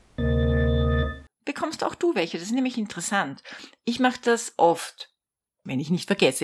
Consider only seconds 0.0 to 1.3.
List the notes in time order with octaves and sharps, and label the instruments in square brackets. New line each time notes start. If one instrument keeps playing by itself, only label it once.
[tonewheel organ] D2 C3 A#3 C4 D#5 A6